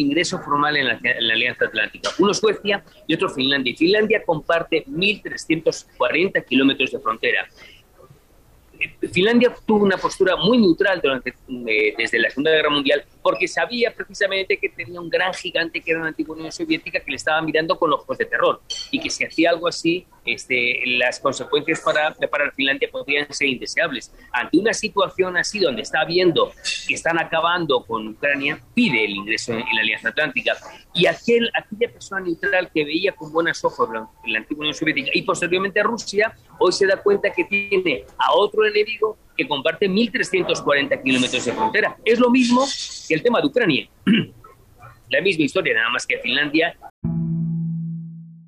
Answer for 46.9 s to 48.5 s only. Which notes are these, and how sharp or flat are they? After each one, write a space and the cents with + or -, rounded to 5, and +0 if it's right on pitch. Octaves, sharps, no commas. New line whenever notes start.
E3 +0 A#3 -45